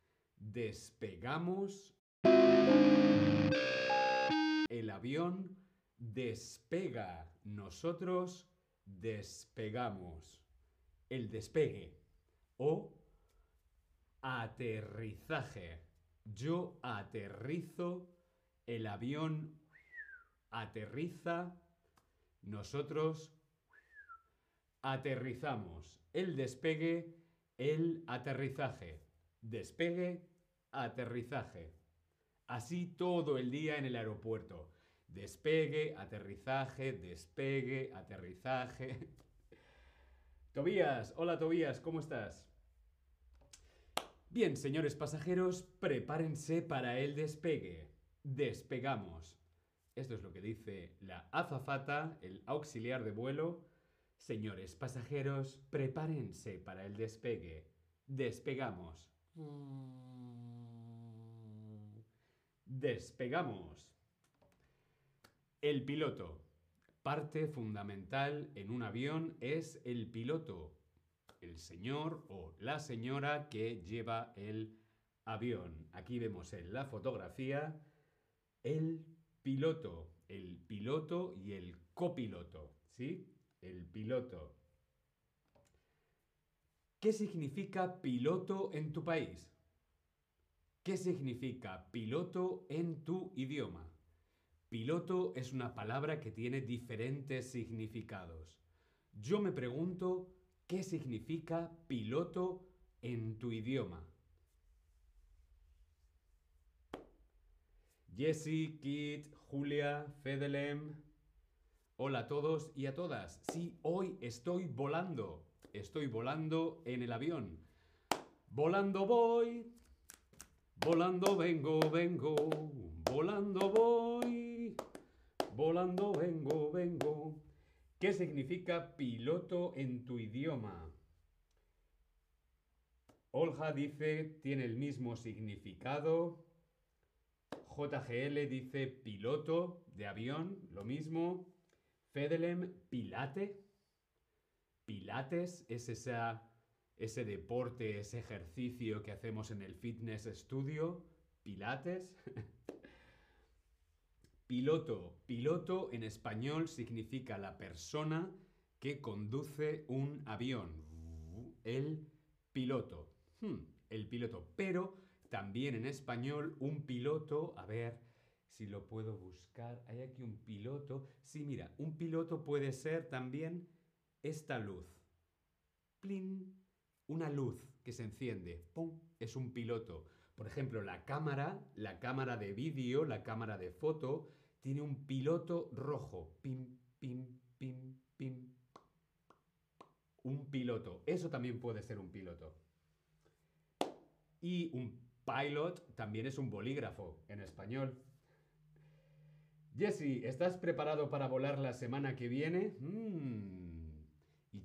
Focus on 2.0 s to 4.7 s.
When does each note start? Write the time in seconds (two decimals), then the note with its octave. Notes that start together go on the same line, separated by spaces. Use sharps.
2.25 G#3 C4 F4 F#4 E5
2.67 D4 D#4 C5
3.15 D#2 G#2
3.52 C5 D5
3.90 G#5
4.30 D#4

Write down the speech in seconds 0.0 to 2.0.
Despegamos